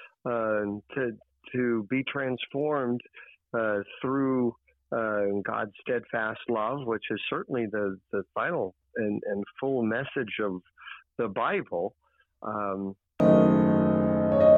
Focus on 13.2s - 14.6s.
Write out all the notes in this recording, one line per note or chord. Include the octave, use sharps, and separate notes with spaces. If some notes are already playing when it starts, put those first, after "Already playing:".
Already playing: F#1 F#2 D#3 A3 D#5
C#5
D#5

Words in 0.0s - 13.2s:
uh, to to be transformed uh, through uh, God's steadfast love, which is certainly the the final and, and full message of the Bible. Um,